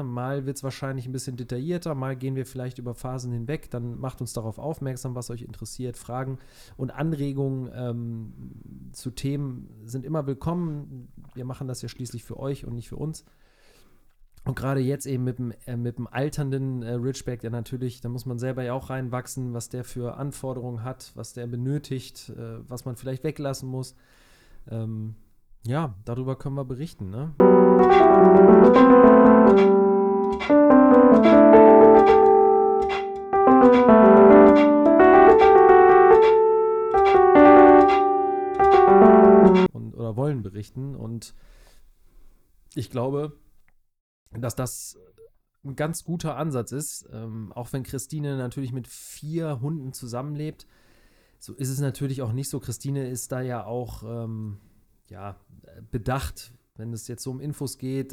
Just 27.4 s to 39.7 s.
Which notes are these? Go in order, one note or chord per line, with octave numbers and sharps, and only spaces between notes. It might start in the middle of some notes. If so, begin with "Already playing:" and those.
Already playing: F#3 G3 B3
F#4
G4
E4
G3
F#3
G3
A3
B3
C4
B3
A3
A3
G3
D4
C4
B3
A3
E4
D4
A4
G4
A4
G4
A4
G4
G4
C4
B3
B3
A3
G3
G3
D4
E4
F#4
G4
A4
G4
F#4
F#4
G4
A4
G4
F#4
D4
G4
F#4
G4
G4
F#4
G3
A3
G3
F#3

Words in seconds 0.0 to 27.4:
Mal wird es wahrscheinlich ein bisschen detaillierter, mal gehen wir vielleicht über Phasen hinweg, dann macht uns darauf aufmerksam, was euch interessiert. Fragen und Anregungen ähm, zu Themen sind immer willkommen. Wir machen das ja schließlich für euch und nicht für uns. Und gerade jetzt eben mit dem, äh, mit dem alternden äh, Ridgeback, der natürlich, da muss man selber ja auch reinwachsen, was der für Anforderungen hat, was der benötigt, äh, was man vielleicht weglassen muss. Ähm, ja, darüber können wir berichten, ne?